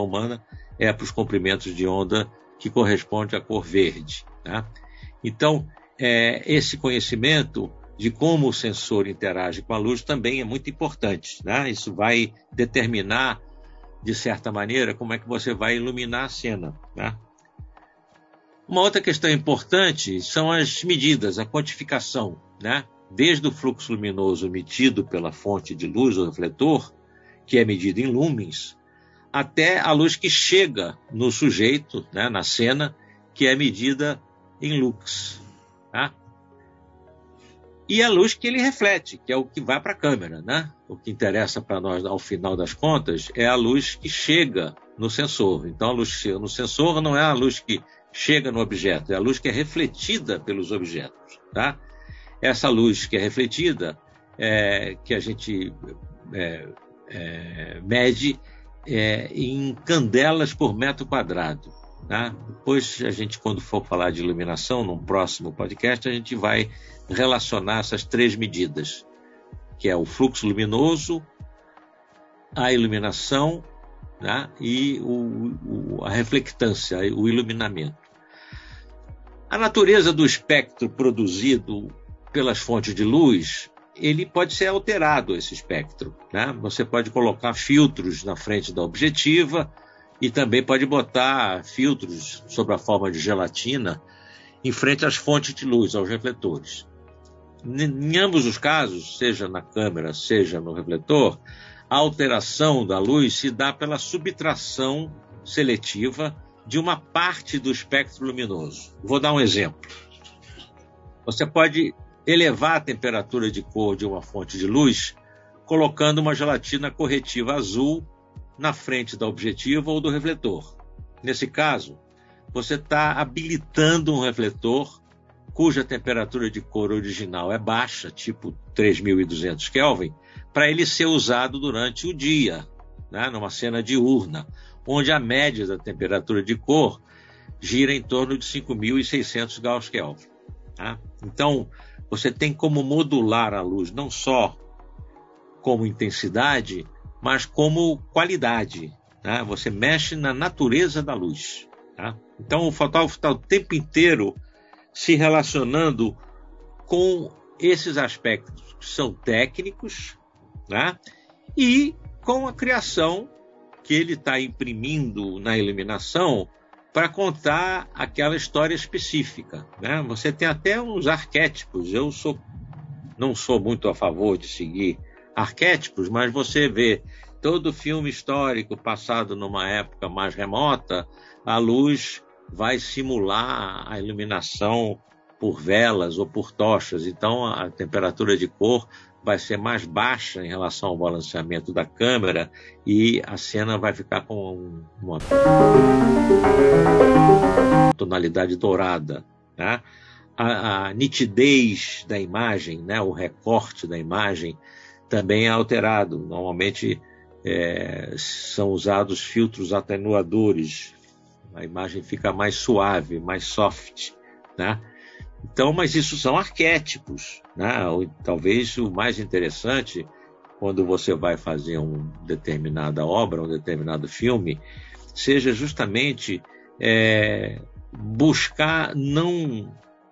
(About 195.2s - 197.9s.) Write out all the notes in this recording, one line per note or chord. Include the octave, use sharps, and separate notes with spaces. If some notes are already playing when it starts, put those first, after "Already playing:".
C#4
D#3
G#3
C3
G4
A#3
D4
G3
C#2
C#3
E3
C#2
C4
D#3
G3
F#2
C4
D#3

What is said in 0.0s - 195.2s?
humana é para os comprimentos de onda que corresponde à cor verde. Tá? Então, é, esse conhecimento de como o sensor interage com a luz também é muito importante. Né? Isso vai determinar, de certa maneira, como é que você vai iluminar a cena. Né? Uma outra questão importante são as medidas, a quantificação. Né? Desde o fluxo luminoso emitido pela fonte de luz, o refletor, que é medido em lumens, até a luz que chega no sujeito, né, na cena, que é medida em lux. Tá? E a luz que ele reflete, que é o que vai para a câmera. Né? O que interessa para nós, ao final das contas, é a luz que chega no sensor. Então, a luz que chega no sensor não é a luz que chega no objeto, é a luz que é refletida pelos objetos. Tá? Essa luz que é refletida, é, que a gente é, é, mede é, em candelas por metro quadrado. Tá? Depois a gente, quando for falar de iluminação, num próximo podcast, a gente vai relacionar essas três medidas, que é o fluxo luminoso, a iluminação né? e o, o, a reflectância, o iluminamento. A natureza do espectro produzido pelas fontes de luz ele pode ser alterado, esse espectro. Né? Você pode colocar filtros na frente da objetiva e também pode botar filtros sob a forma de gelatina em frente às fontes de luz, aos refletores. Em ambos os casos, seja na câmera, seja no refletor, a alteração da luz se dá pela subtração seletiva de uma parte do espectro luminoso. Vou dar um exemplo. Você pode elevar a temperatura de cor de uma fonte de luz colocando uma gelatina corretiva azul na frente da objetiva ou do refletor. Nesse caso, você está habilitando um refletor cuja temperatura de cor original é baixa, tipo 3200 Kelvin, para ele ser usado durante o dia, né, numa cena diurna, onde a média da temperatura de cor gira em torno de 5.600 Gauss Kelvin. Tá? Então, você tem como modular a luz, não só como intensidade, mas como qualidade. Tá? Você mexe na natureza da luz. Tá? Então o fotógrafo está o tempo inteiro se relacionando com esses aspectos que são técnicos né? e com a criação que ele está imprimindo na iluminação para contar aquela história específica. Né? Você tem até uns arquétipos. Eu sou, não sou muito a favor de seguir arquétipos, mas você vê todo filme histórico passado numa época mais remota, a luz vai simular a iluminação por velas ou por tochas. Então a temperatura de cor vai ser mais baixa em relação ao balanceamento da câmera e a cena vai ficar com uma